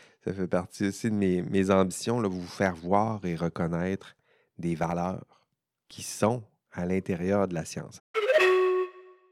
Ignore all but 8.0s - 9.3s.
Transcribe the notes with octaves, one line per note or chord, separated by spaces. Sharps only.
A4
G#4
C5
D#5
F#4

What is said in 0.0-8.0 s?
fait partie aussi de mes, mes ambitions, là, vous faire voir et reconnaître des valeurs qui sont à l'intérieur de la science.